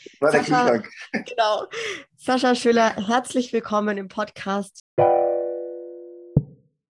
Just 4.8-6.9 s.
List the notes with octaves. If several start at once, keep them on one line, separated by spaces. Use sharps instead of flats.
F4 B4 D5 D#5 F#5 G5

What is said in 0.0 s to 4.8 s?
war der Sascha, Kühlschrank. genau. Sascha Schüller, herzlich willkommen im Podcast.